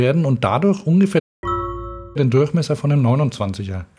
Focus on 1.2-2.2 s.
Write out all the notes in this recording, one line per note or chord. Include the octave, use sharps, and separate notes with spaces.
A1 F#2 F4 C#5 C#6 E6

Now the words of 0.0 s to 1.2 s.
werden und dadurch ungefähr